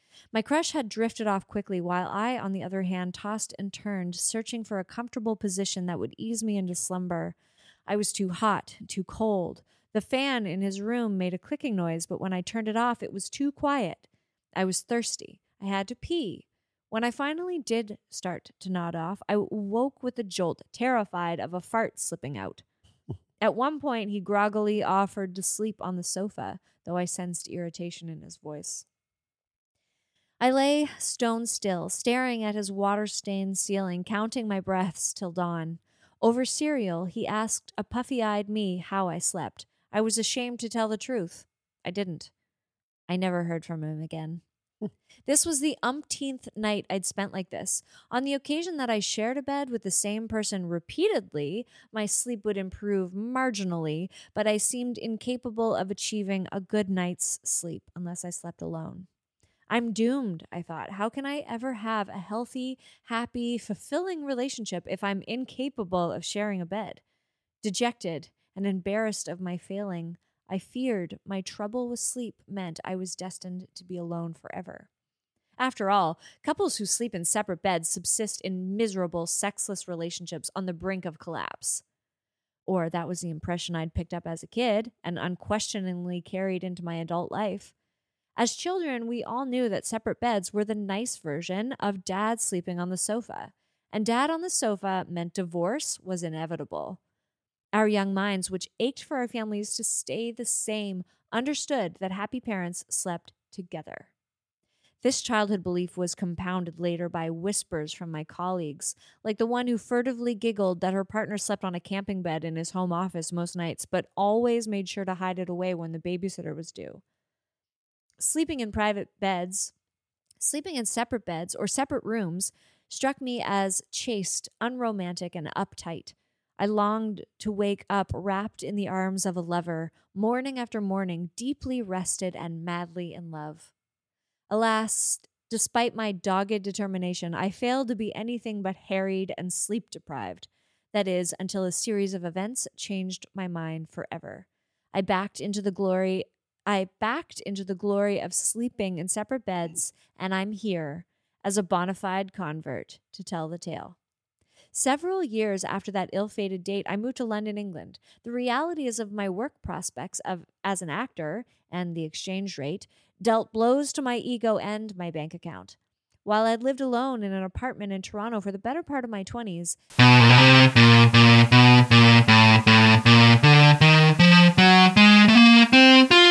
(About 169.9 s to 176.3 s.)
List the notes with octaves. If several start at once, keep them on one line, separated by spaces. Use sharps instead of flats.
B2
A#2
B2
C3
A#2
A#2
B2
A#2
A2
A2
A#2
D3
D#3
F3
F#3
G#3
A3
A#3
C4
F4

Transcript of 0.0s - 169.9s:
My crush had drifted off quickly, while I, on the other hand, tossed and turned, searching for a comfortable position that would ease me into slumber. I was too hot, too cold. The fan in his room made a clicking noise, but when I turned it off, it was too quiet. I was thirsty. I had to pee. When I finally did start to nod off, I woke with a jolt, terrified of a fart slipping out. At one point, he groggily offered to sleep on the sofa, though I sensed irritation in his voice. I lay stone still, staring at his water stained ceiling, counting my breaths till dawn. Over cereal, he asked a puffy eyed me how I slept. I was ashamed to tell the truth. I didn't. I never heard from him again. this was the umpteenth night I'd spent like this. On the occasion that I shared a bed with the same person repeatedly, my sleep would improve marginally, but I seemed incapable of achieving a good night's sleep unless I slept alone. I'm doomed, I thought. How can I ever have a healthy, happy, fulfilling relationship if I'm incapable of sharing a bed? Dejected and embarrassed of my failing, I feared my trouble with sleep meant I was destined to be alone forever. After all, couples who sleep in separate beds subsist in miserable, sexless relationships on the brink of collapse. Or that was the impression I'd picked up as a kid and unquestioningly carried into my adult life. As children, we all knew that separate beds were the nice version of dad sleeping on the sofa, and dad on the sofa meant divorce was inevitable. Our young minds, which ached for our families to stay the same, understood that happy parents slept together. This childhood belief was compounded later by whispers from my colleagues, like the one who furtively giggled that her partner slept on a camping bed in his home office most nights, but always made sure to hide it away when the babysitter was due. Sleeping in private beds, sleeping in separate beds or separate rooms struck me as chaste, unromantic, and uptight. I longed to wake up wrapped in the arms of a lover, morning after morning, deeply rested and madly in love. Alas, despite my dogged determination, I failed to be anything but harried and sleep deprived. That is, until a series of events changed my mind forever. I backed into the glory I backed into the glory of sleeping in separate beds, and I'm here as a bona fide convert to tell the tale. Several years after that ill fated date, I moved to London, England. The realities of my work prospects of, as an actor and the exchange rate dealt blows to my ego and my bank account. While I'd lived alone in an apartment in Toronto for the better part of my 20s,